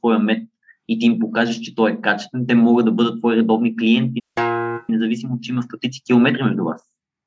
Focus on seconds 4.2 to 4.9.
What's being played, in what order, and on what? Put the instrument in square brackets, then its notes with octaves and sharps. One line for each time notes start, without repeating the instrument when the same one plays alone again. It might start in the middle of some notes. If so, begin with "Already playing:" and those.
[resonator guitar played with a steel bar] A#2